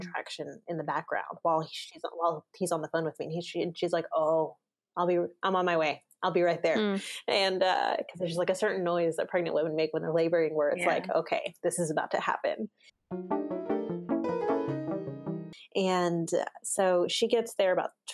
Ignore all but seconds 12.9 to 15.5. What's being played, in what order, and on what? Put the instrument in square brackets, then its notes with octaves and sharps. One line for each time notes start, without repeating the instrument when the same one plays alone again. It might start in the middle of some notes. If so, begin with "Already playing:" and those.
[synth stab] F#3 [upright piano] F4
[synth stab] A3 D4 G4 [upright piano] D#4
[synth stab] F#3 [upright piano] E4
[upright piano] A#4
[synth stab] A3 D4 G4 [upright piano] A4
[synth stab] F3
A#3 C#4 E4
[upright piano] B4
[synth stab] F3 [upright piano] A#4
[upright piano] G#4
[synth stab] A#3 C#4 E4 [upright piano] A4
[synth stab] C#3 [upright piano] D#4
[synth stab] E3 G3
C#3
E3 G3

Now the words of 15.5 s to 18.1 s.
And uh, so she gets there about